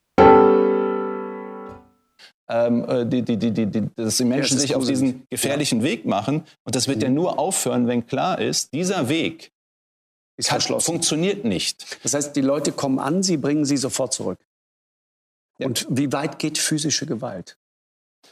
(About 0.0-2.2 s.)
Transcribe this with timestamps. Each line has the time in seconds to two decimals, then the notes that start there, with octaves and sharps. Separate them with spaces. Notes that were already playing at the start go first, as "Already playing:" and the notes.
0.18 G3 B3 C#4 A4 F#5 G5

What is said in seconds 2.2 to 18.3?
Ähm, äh, die, die, die, die, dass die Menschen Ja, sich auf diesen gefährlichen Weg machen. Und das wird Mhm. ja nur aufhören, wenn klar ist, dieser Weg Ist hat, funktioniert nicht. Das heißt, die Leute kommen an, sie bringen sie sofort zurück. Und wie weit geht physische Gewalt?